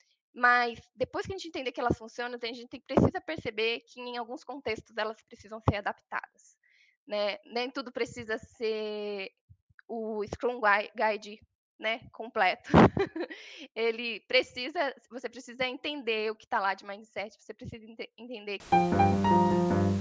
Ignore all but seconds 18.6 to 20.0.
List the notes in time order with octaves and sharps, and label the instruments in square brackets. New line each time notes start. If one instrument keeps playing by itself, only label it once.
[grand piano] F3 G5
G2
G5
G2
A#5
F3
F3
G2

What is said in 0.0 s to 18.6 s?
Mas depois que a gente entender que elas funcionam, a gente precisa perceber que em alguns contextos elas precisam ser adaptadas. Né? Nem tudo precisa ser o Scrum Guide né, completo. ele precisa, você precisa entender o que está lá de mindset, você precisa ent entender